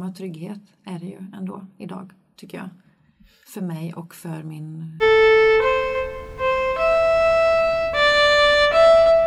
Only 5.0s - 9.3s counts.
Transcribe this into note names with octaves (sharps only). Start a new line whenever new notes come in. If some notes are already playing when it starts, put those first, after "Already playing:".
Already playing: A4
C5
C5
E5
D5
E5